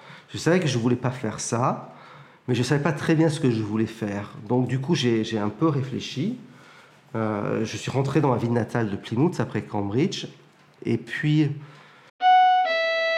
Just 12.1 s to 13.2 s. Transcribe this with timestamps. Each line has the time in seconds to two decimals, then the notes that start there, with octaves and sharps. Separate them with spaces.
12.21 F#5
12.67 E5